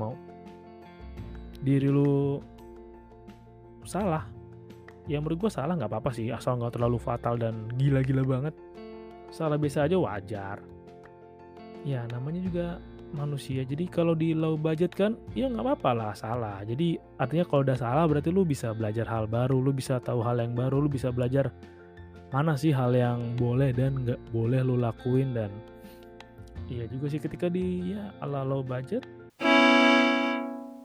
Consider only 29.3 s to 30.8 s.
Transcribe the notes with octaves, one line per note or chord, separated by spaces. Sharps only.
B3 C#4 E4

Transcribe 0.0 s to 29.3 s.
mau. Diri lu salah. Ya menurut gue salah nggak apa-apa sih asal nggak terlalu fatal dan gila-gila banget. Salah biasa aja wajar. Ya namanya juga manusia. Jadi kalau di low budget kan ya nggak apa-apa lah salah. Jadi artinya kalau udah salah berarti lu bisa belajar hal baru lu bisa tahu hal yang baru lu bisa belajar mana sih hal yang boleh dan nggak boleh lu lakuin dan iya juga sih ketika di ya ala low budget